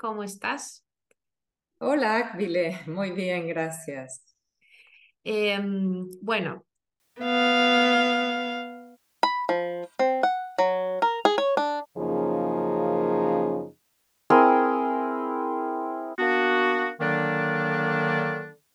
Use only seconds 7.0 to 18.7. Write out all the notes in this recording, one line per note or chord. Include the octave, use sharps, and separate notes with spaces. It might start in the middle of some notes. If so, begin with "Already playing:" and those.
B3 F5
B5
F3
C4
F#5
F#3
A#4
G#4
C#5
D4
F#2 C#3 F3 A#3 D#4 G#4
C4 E4 G#4 A#4
A#3 B3 D4 F#4
D3 D#3 F#3 A#3 D4